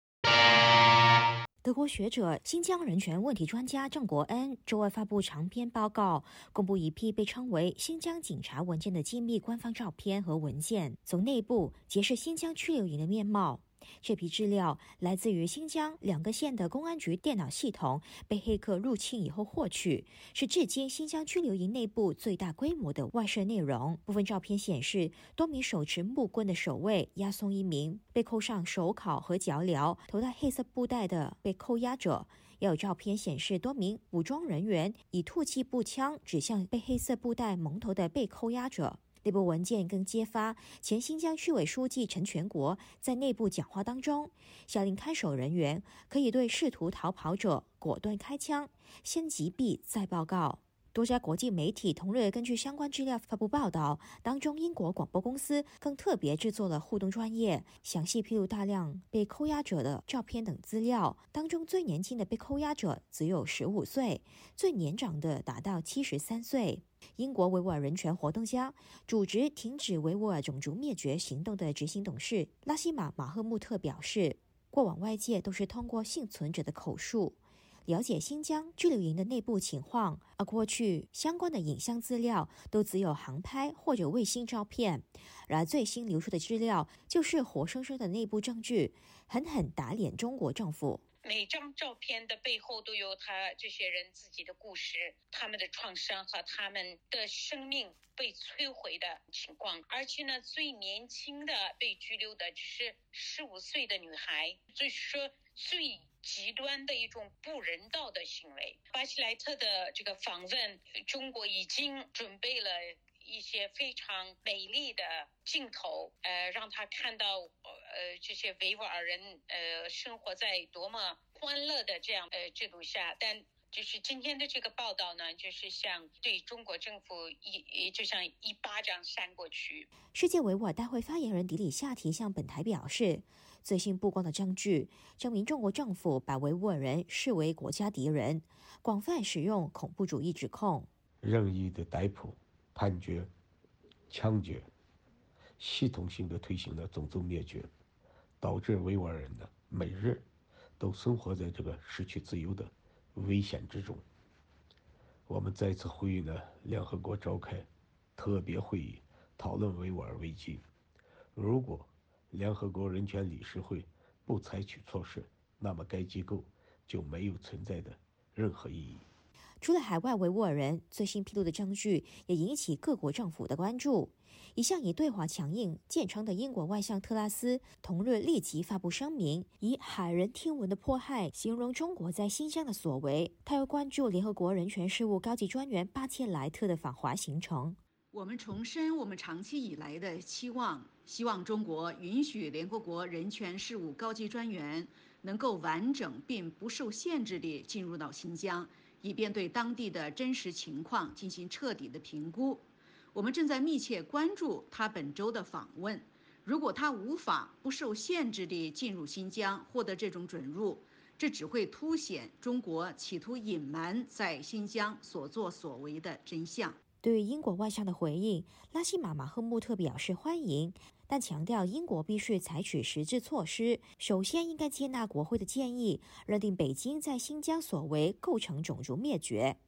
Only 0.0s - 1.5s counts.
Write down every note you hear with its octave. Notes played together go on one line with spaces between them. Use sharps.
A#4 D5